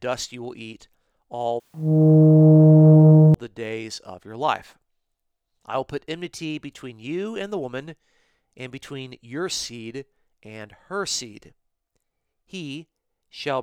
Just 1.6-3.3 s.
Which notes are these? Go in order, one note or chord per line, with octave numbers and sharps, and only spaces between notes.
D#3